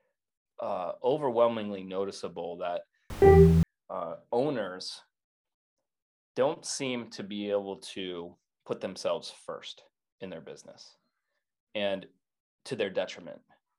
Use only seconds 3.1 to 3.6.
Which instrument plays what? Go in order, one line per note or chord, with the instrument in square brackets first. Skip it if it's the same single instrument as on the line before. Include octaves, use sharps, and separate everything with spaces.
[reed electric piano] E2 E3 G4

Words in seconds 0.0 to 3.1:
uh, overwhelmingly noticeable that